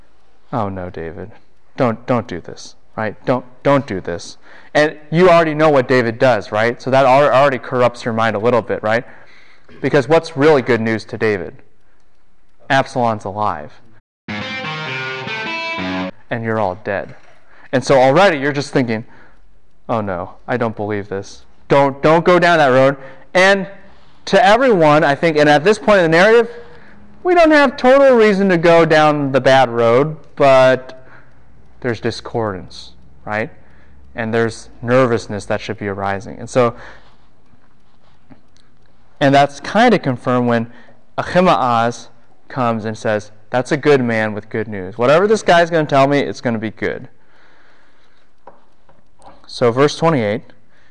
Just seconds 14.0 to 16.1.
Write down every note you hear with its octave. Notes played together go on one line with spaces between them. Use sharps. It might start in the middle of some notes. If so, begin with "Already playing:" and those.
G#2
C4
D#3
C3
A3
E4
F#2